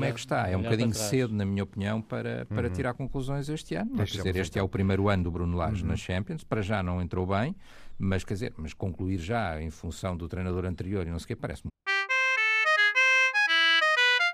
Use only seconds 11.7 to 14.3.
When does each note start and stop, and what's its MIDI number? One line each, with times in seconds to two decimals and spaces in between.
11.87 12.02 67
12.10 12.34 72
12.37 12.61 69
12.65 12.77 75
12.78 12.89 68
12.96 13.27 72
13.34 13.48 80
13.48 13.81 64
13.81 13.96 75
13.97 14.16 71
14.20 14.29 77